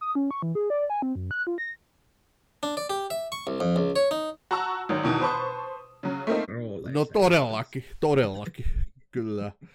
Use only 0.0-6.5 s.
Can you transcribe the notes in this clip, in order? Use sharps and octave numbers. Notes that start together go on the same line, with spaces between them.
D#6
C#4
C#6
E3
G#4
D5
G#5
C4
F#2
F#6
F4
A#6
D4
D5
G4
E5
C#6
C2
F2
C#2
C#5
D#4
F#4 A5 A#5 C#6 E6
G#1 D#3 F#3
E2 B2 D#3 E3
B4 C5 A5 C#6 D#6
C#3 F#3
A3 A#3 C4 D#4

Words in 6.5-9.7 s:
rooleissa. No todellakin, todellakin, kyllä.